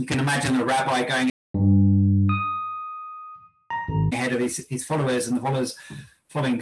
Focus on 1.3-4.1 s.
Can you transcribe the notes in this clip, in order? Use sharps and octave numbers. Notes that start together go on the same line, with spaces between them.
G2
D#6
A#5
G#1